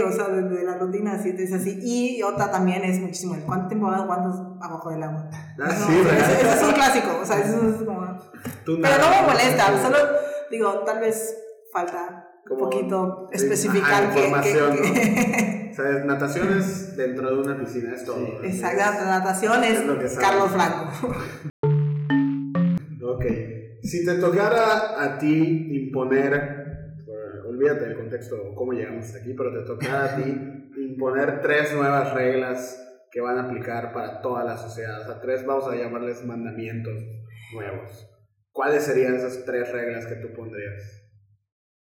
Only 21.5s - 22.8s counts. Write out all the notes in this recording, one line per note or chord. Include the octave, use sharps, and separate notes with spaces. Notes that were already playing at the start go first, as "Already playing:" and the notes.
D3
C#4
F3